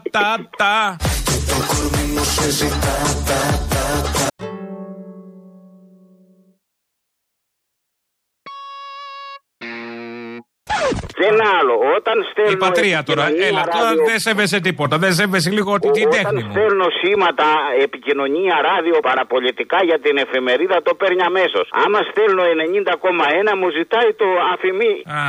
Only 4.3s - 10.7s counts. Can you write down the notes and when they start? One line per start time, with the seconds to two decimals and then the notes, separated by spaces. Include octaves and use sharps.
4.39 F#3 G3 A4
8.47 C#5
9.62 A#2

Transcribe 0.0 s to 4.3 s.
Τα τα. Και